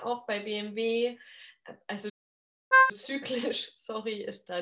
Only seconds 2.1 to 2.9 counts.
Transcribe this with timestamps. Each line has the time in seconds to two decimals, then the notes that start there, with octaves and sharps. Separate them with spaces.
2.72 C5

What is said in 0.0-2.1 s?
auch bei BMW, also